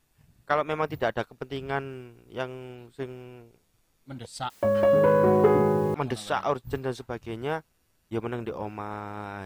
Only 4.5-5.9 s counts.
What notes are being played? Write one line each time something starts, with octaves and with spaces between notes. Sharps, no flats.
G#2 C#5
C#5
D#3 G#3
B4
G#2 F#4
G#4
D#3 G#3